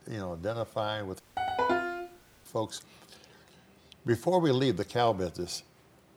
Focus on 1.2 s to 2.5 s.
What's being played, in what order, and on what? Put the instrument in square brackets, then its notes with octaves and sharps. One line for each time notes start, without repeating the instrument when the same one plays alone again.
[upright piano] F#5
F#5
B4
F4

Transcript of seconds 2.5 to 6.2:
folks. Before we leave the cow business,